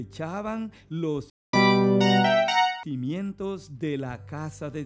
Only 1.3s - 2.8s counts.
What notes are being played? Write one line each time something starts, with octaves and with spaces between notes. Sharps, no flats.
B2 G3 B5 D6
F#5 A#5
E5 G5
F#5 A#5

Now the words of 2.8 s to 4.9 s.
cimientos de la casa de